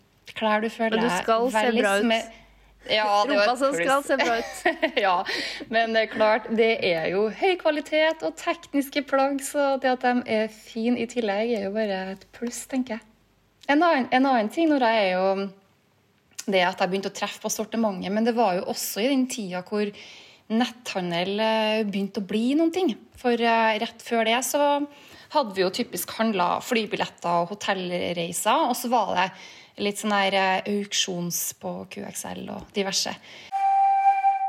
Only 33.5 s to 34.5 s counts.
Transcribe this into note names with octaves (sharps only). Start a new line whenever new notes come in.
G5